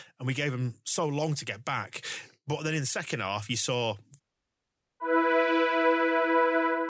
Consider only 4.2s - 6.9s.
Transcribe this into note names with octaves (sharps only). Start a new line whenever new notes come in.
E4 B4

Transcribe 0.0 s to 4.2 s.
and we gave them so long to get back. But then in the second half, you saw